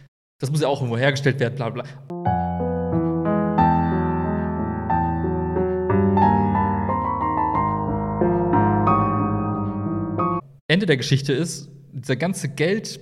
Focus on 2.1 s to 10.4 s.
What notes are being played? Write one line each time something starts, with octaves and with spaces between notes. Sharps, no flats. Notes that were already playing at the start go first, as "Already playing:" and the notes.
Already playing: F3
F2 F#5 G#5
B3
E3
G#3
E2 G5 A5
F#3
G#3
A2
E2 G5 A5
F#3
F#3
G2
A5
D#2 G#5 A#5
D#2 A5 B5
C4 A#5 C6
B5 C#6
D#3 A#5 C6
A5 B5
G#1 A#5 C6
G#1
F3
G#2
A1 C#6 D#6
G#2
G2
E3
F3 C#6 D#6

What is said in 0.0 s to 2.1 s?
Das muss ja auch irgendwo hergestellt werden, bla bla.